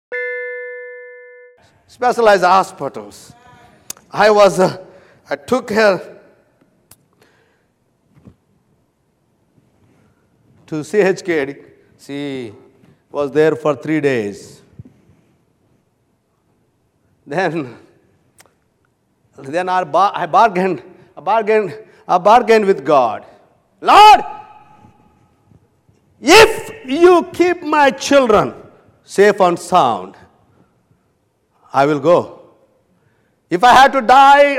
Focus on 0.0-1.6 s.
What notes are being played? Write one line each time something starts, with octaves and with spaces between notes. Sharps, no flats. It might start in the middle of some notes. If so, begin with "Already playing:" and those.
B4 A6 C7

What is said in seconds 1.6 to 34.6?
specialized hospitals. I was, uh, I took her to CHKD. She was there for three days. Then, then I, bar- I bargained, I bargained, I bargained with God. Lord, if you keep my children safe and sound, I will go. If I had to die